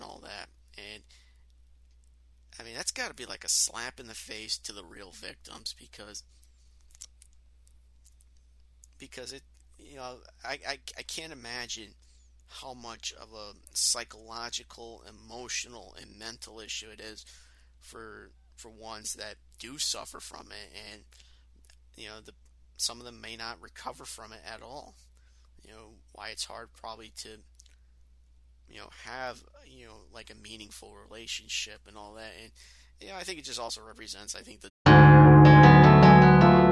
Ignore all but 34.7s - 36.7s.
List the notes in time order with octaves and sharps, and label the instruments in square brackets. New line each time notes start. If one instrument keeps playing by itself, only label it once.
[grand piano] D2 [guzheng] G#2
[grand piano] D2
[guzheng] G#3
[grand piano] F#3 [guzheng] B3
[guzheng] A3
[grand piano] F#3 [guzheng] G#3
[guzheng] B3
[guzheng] A3 [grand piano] F4